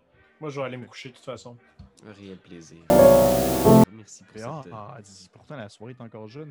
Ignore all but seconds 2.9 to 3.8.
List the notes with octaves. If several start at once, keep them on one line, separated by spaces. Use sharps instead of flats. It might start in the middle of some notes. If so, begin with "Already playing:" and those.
Already playing: C2 C3 D#3 F#3 B3 D5 F5
C#5
C3 F3 A3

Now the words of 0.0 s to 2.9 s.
Moi, je vais aller me coucher de toute façon. Un réel plaisir.